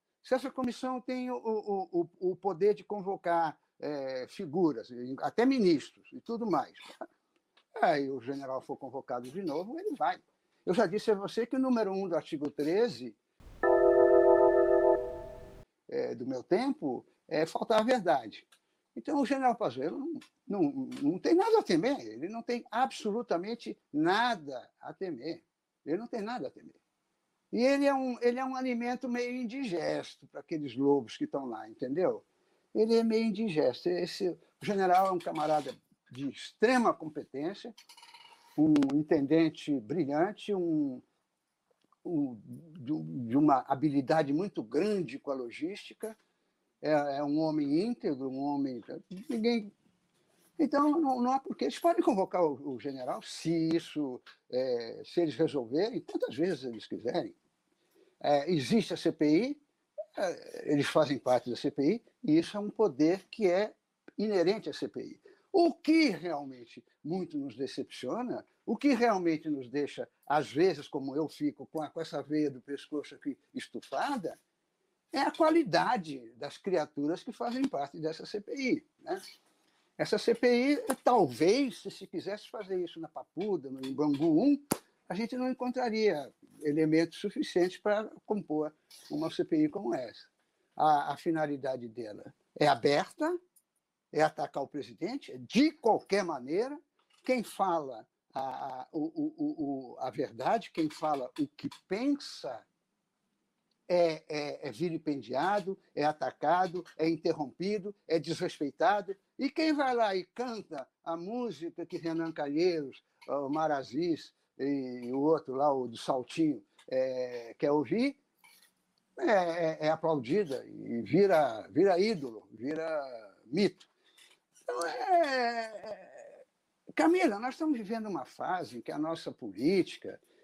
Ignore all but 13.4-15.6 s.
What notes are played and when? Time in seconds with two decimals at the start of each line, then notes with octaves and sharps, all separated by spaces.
13.63 F4 G4 B4 D#5 E5 A5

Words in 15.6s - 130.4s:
é, do meu tempo é faltar a verdade. Então, o general Pazuello não, não, não tem nada a temer, ele não tem absolutamente nada a temer. Ele não tem nada a temer. E ele é um, ele é um alimento meio indigesto para aqueles lobos que estão lá, entendeu? Ele é meio indigesto. Esse, o general é um camarada de extrema competência, um intendente brilhante, um, um de, uma habilidade muito grande com a logística, é, é, um homem íntegro, um homem. Ninguém. Então, não, não há porquê. Eles podem convocar o, o general se isso, é, se eles resolverem, quantas vezes eles quiserem. É, existe a CPI, é, eles fazem parte da CPI, e isso é um poder que é inerente à CPI. O que realmente muito nos decepciona, o que realmente nos deixa, às vezes, como eu fico, com, a, com essa veia do pescoço aqui estufada, é a qualidade das criaturas que fazem parte dessa CPI. Né? Essa CPI, talvez, se se quisesse fazer isso na Papuda, no Bangu 1, a gente não encontraria elementos suficientes para compor uma CPI como essa. A, a, finalidade dela é aberta, é atacar o presidente, de qualquer maneira. Quem fala a, a, o, o, a verdade, quem fala o que pensa, é, é, é vilipendiado, é atacado, é interrompido, é desrespeitado. E quem vai lá e canta a música que Renan Calheiros, o Marazis e o outro lá, o do Saltinho, é, quer ouvir, é, é, é, aplaudida e vira, vira ídolo, vira mito. Então, é, é, Camila, nós estamos vivendo uma fase em que a nossa política